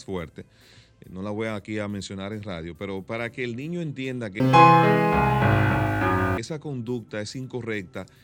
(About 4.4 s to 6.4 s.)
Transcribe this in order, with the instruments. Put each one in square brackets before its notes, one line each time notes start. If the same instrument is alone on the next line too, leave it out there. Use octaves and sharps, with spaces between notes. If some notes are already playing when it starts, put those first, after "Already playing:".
Already playing: [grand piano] C3
E3 G#5 C6
G#3
C2
G#1
G#1
F#2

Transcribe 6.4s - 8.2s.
esa conducta es incorrecta